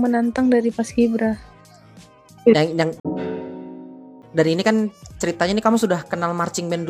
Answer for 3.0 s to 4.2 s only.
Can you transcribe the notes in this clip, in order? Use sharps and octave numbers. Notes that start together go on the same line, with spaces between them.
F#3 C4 D#4 A4